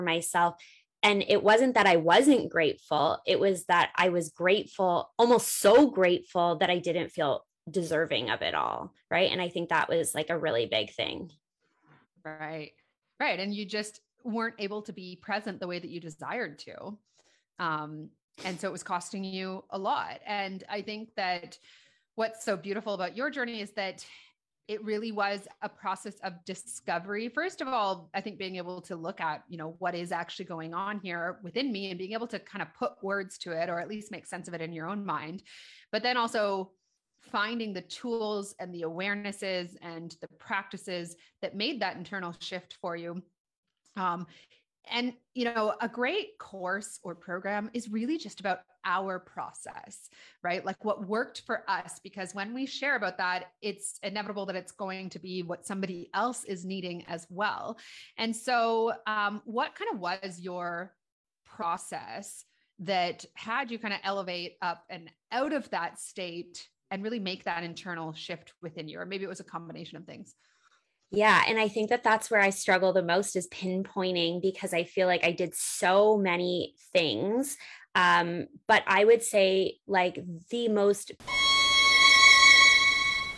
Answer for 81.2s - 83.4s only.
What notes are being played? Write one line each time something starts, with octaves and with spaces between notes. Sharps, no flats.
C#6 B6